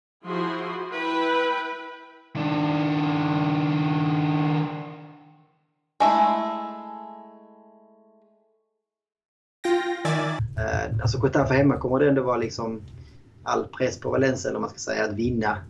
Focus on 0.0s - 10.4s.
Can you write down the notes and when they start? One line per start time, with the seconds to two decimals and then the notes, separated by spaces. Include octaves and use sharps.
0.25 F3 E4 F#4 G#4 C6
0.92 E4 B4 G5
2.36 D#3 D4
6.00 G#3 A3 E4
9.64 F4 G5 A#6
10.05 D#3 D5 E5 G#5 D6 A6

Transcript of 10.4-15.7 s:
Uh, alltså Getafe hemma kommer det ändå vara liksom all press på Valencia eller man ska säga att vinna.